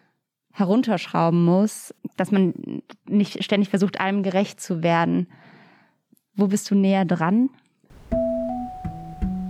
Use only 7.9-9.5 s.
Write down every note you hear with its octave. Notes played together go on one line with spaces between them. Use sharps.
B3 E5
F#5
E3
F#3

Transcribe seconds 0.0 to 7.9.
herunterschrauben muss, dass man nicht ständig versucht, allem gerecht zu werden. Wo bist du näher dran?